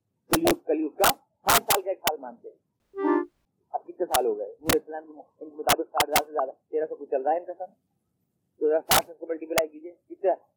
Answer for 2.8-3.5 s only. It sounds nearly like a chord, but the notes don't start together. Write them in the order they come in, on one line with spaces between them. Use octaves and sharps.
G4 D4 D#4 F4